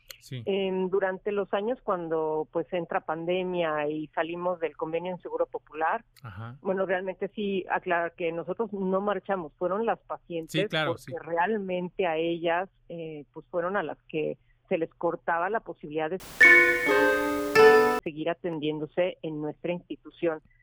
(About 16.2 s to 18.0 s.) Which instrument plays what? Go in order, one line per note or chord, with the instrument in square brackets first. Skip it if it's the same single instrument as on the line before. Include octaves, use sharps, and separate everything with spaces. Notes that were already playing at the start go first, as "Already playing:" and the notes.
[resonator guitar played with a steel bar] F4 B4 [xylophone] A6 A#6 C#7
[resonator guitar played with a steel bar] D4 G#4 C5
[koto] B3 A4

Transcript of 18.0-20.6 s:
seguir atendiéndose en nuestra institución,